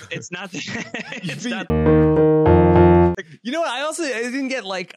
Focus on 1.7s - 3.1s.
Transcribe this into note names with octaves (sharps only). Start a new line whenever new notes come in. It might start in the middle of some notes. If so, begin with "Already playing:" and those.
Already playing: D#2
D#3
D#3
F2
F2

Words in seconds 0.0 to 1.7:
It's not. it's not.